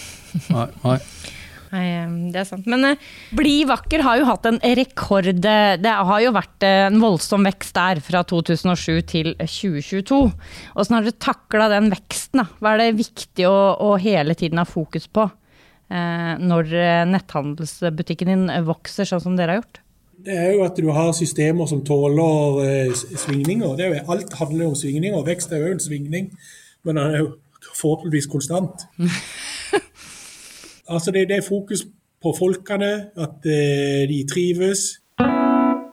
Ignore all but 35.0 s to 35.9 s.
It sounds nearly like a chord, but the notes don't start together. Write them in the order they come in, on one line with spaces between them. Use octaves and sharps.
B3 C#4 E4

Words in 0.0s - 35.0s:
Nei, nei. Nei, det er sant. Men uh, Bli vakker har jo hatt en rekord. Det har jo vært uh, en voldsom vekst der fra 2007 til 2022. Åssen har dere takla den veksten? Da? Hva er det viktig å, å, hele tiden ha fokus på uh, når netthandelsbutikken din vokser sånn som dere har gjort? Det er jo at du har systemer som tåler svingninger. Jo, alt handler jo om svingninger. Vekst er jo en svingning, men den er jo forhåpentligvis konstant. Altså det, det, er fokus på folkene, at eh, de trives,